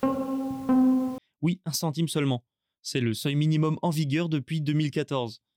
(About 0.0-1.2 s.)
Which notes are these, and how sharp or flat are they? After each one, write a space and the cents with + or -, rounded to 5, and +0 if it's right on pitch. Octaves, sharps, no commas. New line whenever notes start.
C4 +35
C4 -25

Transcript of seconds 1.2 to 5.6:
Oui, un centime seulement. C'est le seuil minimum en vigueur depuis 2014.